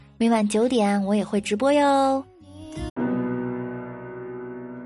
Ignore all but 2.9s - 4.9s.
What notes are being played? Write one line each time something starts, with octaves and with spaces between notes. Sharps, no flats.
C2 B2 F#3 B3